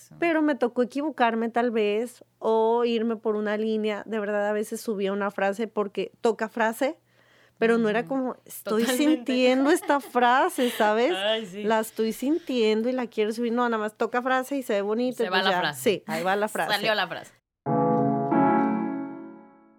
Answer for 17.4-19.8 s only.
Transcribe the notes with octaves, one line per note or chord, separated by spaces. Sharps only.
C#3 E3 A3
C#3
F#3 A3 C#4 E4